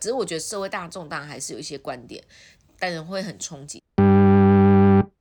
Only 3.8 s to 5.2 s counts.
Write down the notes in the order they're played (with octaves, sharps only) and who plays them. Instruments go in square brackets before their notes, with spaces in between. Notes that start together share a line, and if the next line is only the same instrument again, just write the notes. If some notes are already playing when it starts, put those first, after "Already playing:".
[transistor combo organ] G2 G3